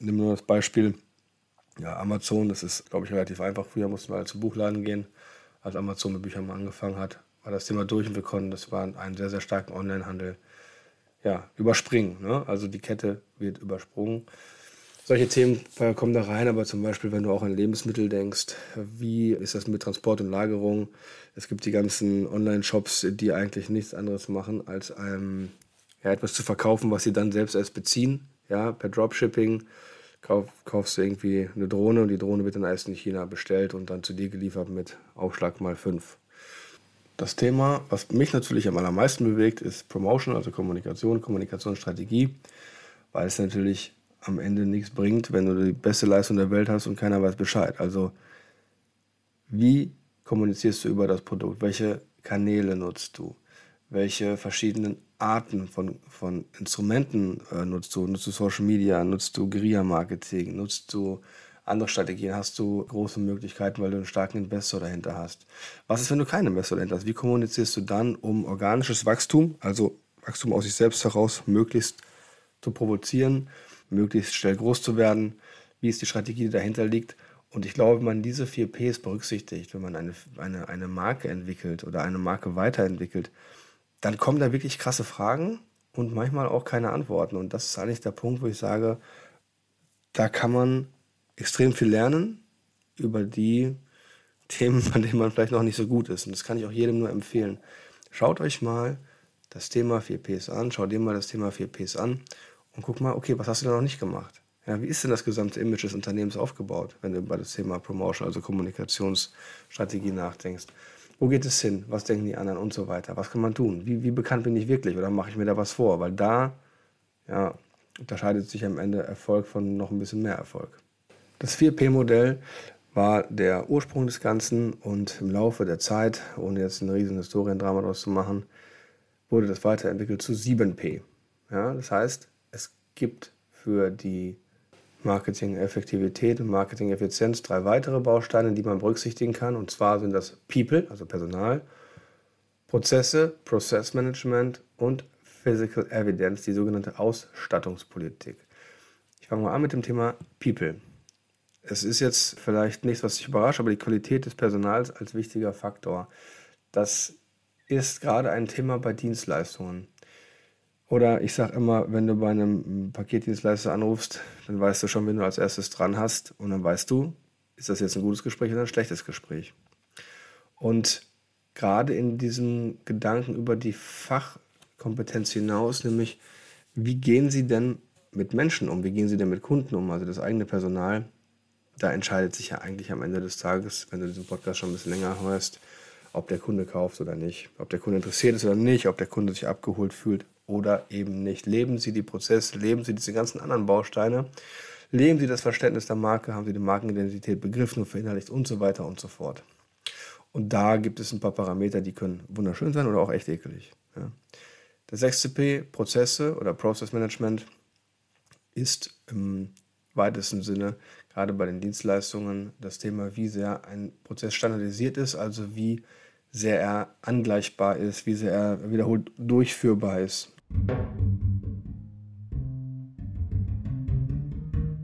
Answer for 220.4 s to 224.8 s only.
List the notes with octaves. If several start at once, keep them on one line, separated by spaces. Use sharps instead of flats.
F2
G2
B2
G#2
G2
G2
G2
G#2
C3
G2
F2
G2
G#2
C3
C3
D3
D#3
D#3